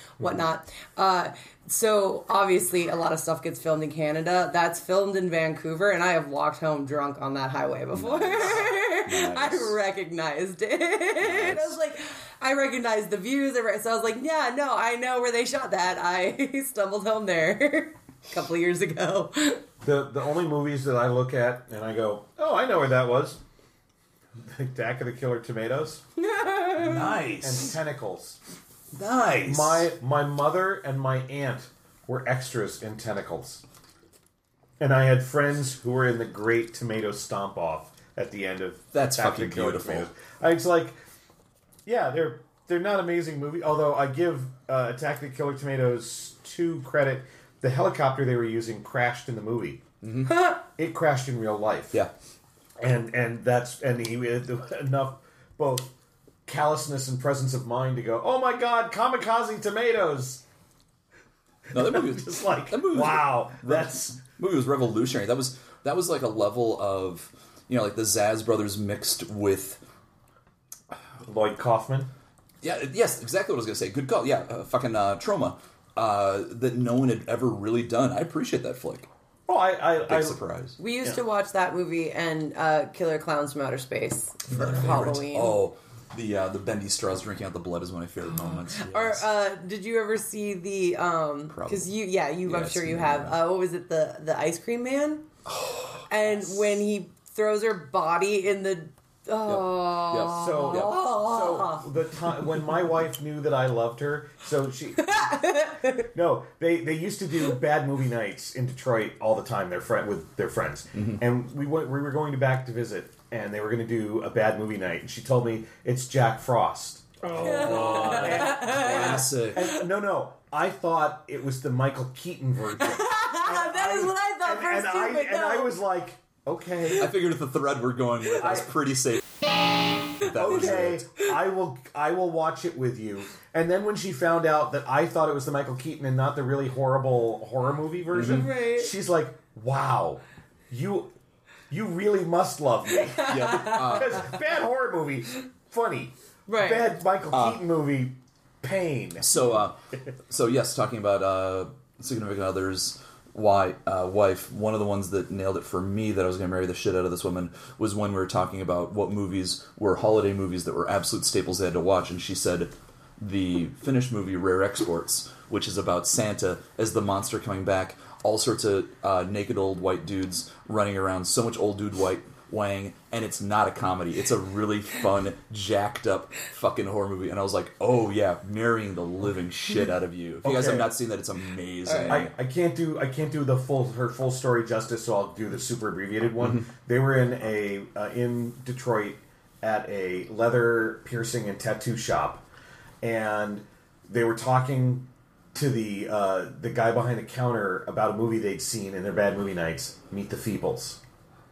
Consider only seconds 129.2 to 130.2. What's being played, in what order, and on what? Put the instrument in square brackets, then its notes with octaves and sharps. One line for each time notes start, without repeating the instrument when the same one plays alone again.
[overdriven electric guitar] D4 G#4